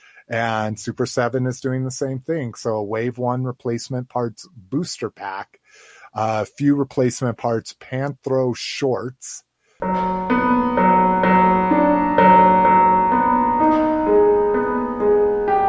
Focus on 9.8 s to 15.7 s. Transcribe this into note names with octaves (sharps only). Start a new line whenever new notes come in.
F#3
B3
F#3
F#3
D4
F#3
F#3
B3
D#4
G#3
B3
G#3
G4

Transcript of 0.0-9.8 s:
And Super 7 is doing the same thing. So a Wave 1 replacement parts booster pack, a uh, few replacement parts Panthro shorts,